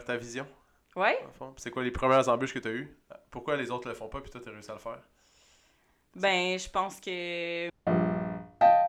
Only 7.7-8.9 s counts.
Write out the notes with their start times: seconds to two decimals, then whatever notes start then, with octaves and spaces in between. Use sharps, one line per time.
7.87 A#1 G2
8.61 D#5 F5 G5 A5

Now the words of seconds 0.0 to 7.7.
ta vision? Ouais. C'est quoi les premières embûches que tu as eues? Pourquoi les autres le font pas puis toi t'as réussi à le faire? Ben, je pense que